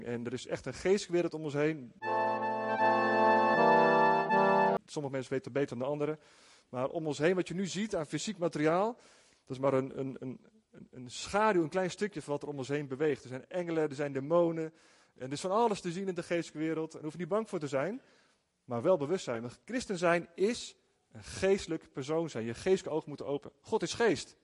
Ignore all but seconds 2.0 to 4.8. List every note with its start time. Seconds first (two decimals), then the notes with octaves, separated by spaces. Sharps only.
2.02 A#2 A3 C4 A5
2.41 A5
2.68 G5
2.78 A#2 A3 C4 A5
3.55 E3 G3 A#3
4.29 E3 G3 A#3 A5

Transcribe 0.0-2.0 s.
En er is echt een geestelijke wereld om ons heen.